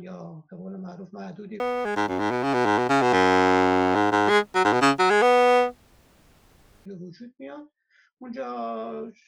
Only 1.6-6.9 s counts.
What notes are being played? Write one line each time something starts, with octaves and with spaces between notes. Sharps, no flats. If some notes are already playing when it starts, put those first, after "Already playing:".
Already playing: B3
G#3
G#2
F#2
G#2
B2
C#3
B2
G#2
B2
C#3
B2
F#2
G#2
G#2
G#3
F#3
G#2
B2
C#3
F#3
G#3
B3